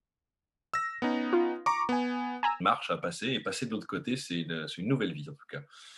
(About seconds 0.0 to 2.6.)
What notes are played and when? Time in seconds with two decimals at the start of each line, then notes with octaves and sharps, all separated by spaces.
0.74 E6 A#6
1.02 B3 C#4 D#4
1.33 F4
1.66 A#5 C#6 D6
1.89 B3 G#5
2.43 G#5 A#5 E6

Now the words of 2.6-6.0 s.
marche à passer. Et passer de l'autre côté, c'est une, une, nouvelle vie, en tout cas.